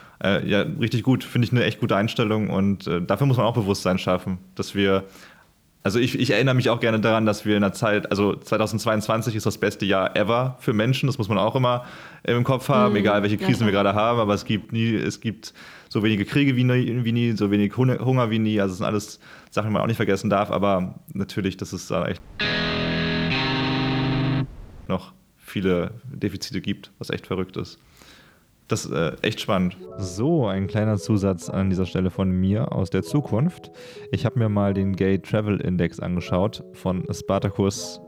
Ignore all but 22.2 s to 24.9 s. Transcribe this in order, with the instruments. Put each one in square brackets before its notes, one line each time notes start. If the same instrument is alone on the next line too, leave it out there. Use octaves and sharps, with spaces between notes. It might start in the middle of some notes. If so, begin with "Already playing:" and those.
[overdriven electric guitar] E2 G#3
C3 D#3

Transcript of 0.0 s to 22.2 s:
Äh, ja, richtig gut. Finde ich eine echt gute Einstellung und äh, dafür muss man auch Bewusstsein schaffen, dass wir. Also ich, ich erinnere mich auch gerne daran, dass wir in der Zeit, also 2022 ist das beste Jahr ever für Menschen, das muss man auch immer im Kopf haben, egal welche Krisen ja, wir gerade haben, aber es gibt nie, es gibt so wenige Kriege wie nie, wie nie so wenig Hun- Hunger wie nie, also es sind alles Sachen, die man auch nicht vergessen darf, aber natürlich, dass es da echt